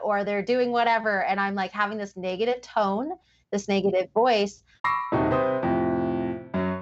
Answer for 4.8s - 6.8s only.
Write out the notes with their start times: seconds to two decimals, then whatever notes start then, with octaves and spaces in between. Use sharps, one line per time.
4.84 B5 C#6 D6 E6 A#6 C7
5.12 D#1 C3 D#4 F#4
5.31 C3 B4 C5 D#6
5.63 F2 A2 C3
6.54 F#2 F#3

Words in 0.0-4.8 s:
or they're doing whatever and i'm like having this negative tone this negative voice